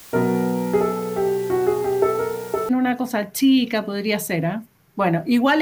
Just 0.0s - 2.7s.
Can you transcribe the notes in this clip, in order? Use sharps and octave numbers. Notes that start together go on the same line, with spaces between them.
B2 F#3 B3 A#4
G#4
A4
G4
F#4
G#4
G4
A4
A#4
A4